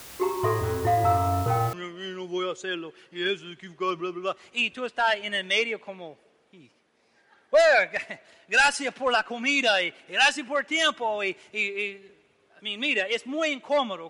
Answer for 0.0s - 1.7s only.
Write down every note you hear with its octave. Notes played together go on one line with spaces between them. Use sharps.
F#4 G4 A#5
A2 A4 E5 C6
F2
A2 E4 F5
F#2 F5 A#5 E6
A#2 A#4 G5